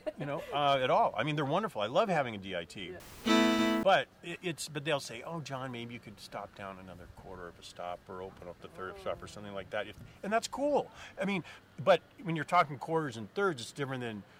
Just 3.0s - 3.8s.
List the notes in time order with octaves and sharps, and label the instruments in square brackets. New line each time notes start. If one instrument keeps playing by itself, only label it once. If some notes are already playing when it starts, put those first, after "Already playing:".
[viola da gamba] A3 B3 E4